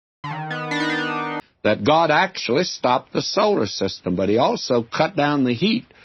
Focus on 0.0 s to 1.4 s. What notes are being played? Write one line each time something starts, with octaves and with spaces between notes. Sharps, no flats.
D3
D#3
B3
D4
D#4
D4